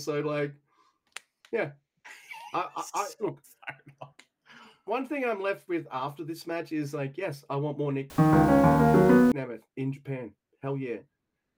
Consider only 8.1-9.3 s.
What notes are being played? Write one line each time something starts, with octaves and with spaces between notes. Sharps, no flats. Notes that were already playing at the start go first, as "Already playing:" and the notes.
D#3
C#2
C#4
D#2
A#3
F#3
B3